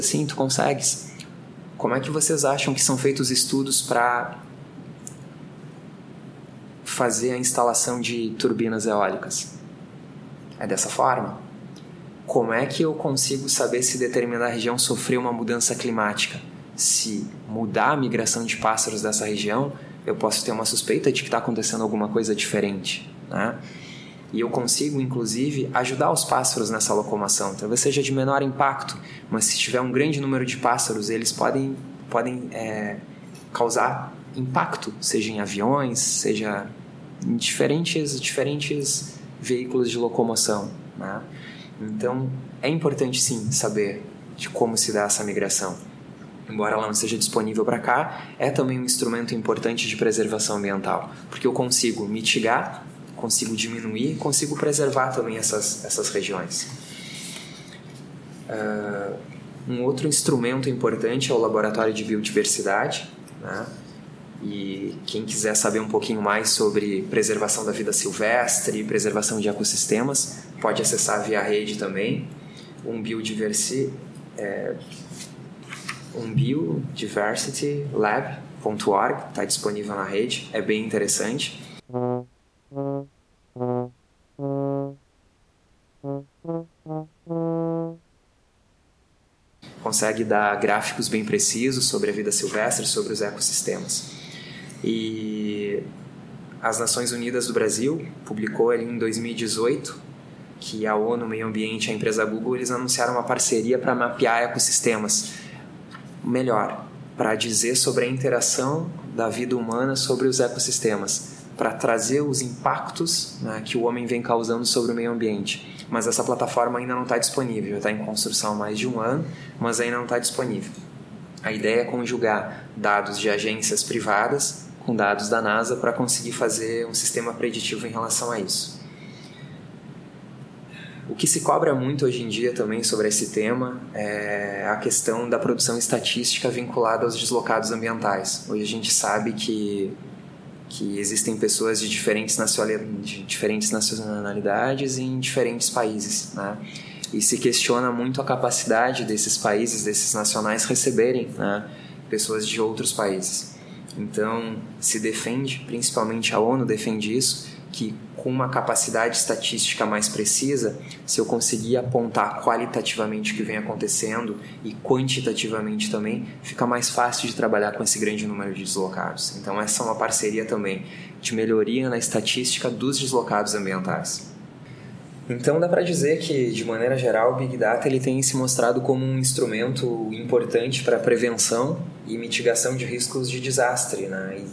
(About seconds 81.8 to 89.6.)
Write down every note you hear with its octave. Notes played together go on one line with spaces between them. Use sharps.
B2
C#3
B2
C#3
C#3
E3
D#3
E3